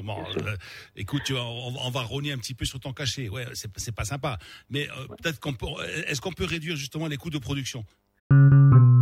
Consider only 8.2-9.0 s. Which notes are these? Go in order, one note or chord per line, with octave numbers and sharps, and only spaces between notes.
C#3
C#3
B2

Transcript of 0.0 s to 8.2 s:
bon, euh, écoute, tu vois, on, on va rogner un petit peu sur ton cachet. Ouais, c'est pas sympa. Mais euh, peut-être qu'on peut, est-ce qu'on peut réduire justement les coûts de production?